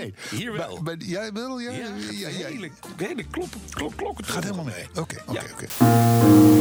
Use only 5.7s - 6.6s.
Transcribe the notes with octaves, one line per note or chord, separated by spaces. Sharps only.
A#2
G#2